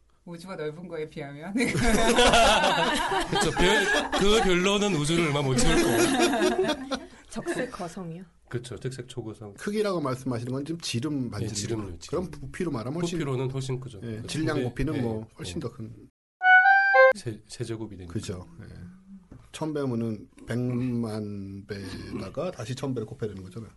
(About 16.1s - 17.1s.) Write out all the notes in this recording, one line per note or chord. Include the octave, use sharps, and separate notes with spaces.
F#5
G5
C5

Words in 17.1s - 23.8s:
세, 세제곱이 되니까. 그죠. 예. 천 배면은 백만 배다가 다시 천 배를 곱해야 되는 거잖아요.